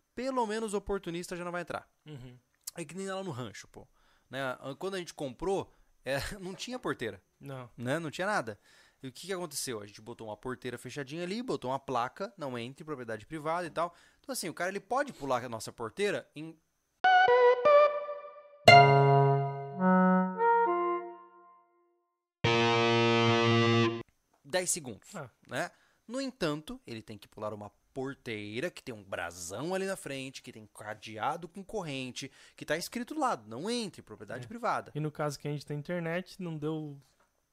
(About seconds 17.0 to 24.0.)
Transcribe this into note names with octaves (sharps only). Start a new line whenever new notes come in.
F#5
B4
D5
C#3 F5
F#3
A#4
F4
F4 A#4